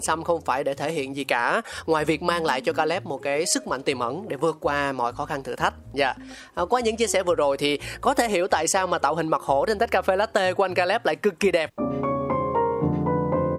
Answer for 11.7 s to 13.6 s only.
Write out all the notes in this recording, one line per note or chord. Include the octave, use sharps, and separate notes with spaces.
E1 E2 C#3 D5 D6
C#5 C#6
E1 E2 C#3 C5 C6
A#4 A#5
F1 F2 D3
B4 B5
F2 D3 C5 C6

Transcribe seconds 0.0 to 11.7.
xăm không phải để thể hiện gì cả ngoài việc mang lại cho Caleb một cái sức mạnh tiềm ẩn để vượt qua mọi khó khăn thử thách. Dạ. À, qua những chia sẻ vừa rồi thì có thể hiểu tại sao mà tạo hình mặt hổ trên tách cà phê latte của anh Caleb lại cực kỳ đẹp